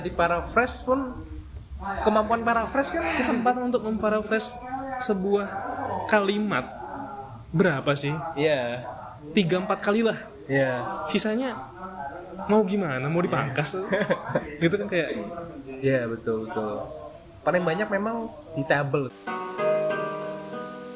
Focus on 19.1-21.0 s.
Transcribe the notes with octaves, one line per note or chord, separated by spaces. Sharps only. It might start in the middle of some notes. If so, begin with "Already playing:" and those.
Already playing: G2
F#3 B3 F#4
D#3 G#3 G#4
G3 G#3 G4
G2
B3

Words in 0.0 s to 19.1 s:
di paraphrase pun kemampuan paraphrase kan Kesempatan untuk memparaphrase sebuah kalimat berapa sih? Iya. Tiga empat kali lah. Iya. Sisanya mau gimana? Mau dipangkas? gitu kan kayak Iya, betul betul. Paling banyak memang di tabel